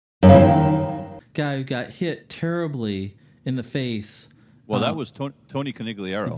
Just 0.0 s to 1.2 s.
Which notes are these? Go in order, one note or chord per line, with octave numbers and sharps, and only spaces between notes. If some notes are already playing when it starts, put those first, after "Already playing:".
F#2
C#3
E3
D#3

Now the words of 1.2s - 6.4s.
guy who got hit terribly in the face well, um, that was Tony, Tony Conigliaro.